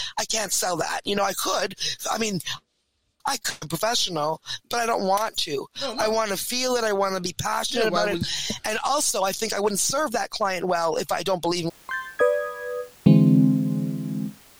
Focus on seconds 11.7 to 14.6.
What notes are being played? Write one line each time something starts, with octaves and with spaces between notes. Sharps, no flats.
C6 G6 A6
B4 D5 D#6 G#6
D3 E3 G#3 C4